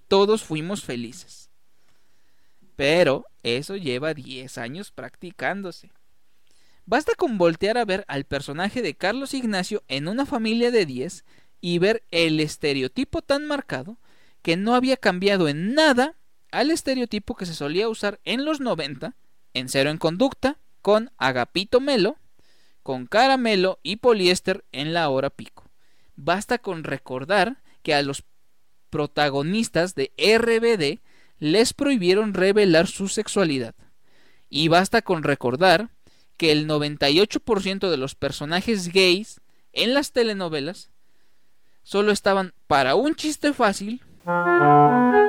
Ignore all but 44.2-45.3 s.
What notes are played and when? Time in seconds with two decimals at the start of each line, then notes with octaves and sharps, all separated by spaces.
44.27 F3
44.45 F4
44.59 D3
44.88 B3
45.12 G#4